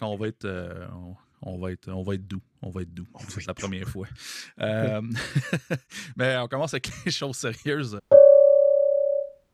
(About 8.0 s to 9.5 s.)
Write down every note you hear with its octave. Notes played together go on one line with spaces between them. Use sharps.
C#5 D5